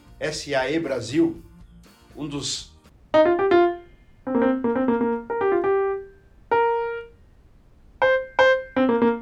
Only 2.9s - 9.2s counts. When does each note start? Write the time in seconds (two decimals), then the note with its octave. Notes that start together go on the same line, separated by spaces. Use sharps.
3.14 D#4
3.25 F4
3.39 G4
3.51 F4
4.27 C4
4.35 A#3
4.42 C4
4.64 A#3
4.75 C4
4.88 A#3
5.01 A#3
5.30 A#4
5.41 G4
5.52 F4
5.64 G4
6.51 A#4
8.02 C5
8.39 C5
8.76 C4
8.89 A#3
9.02 A#3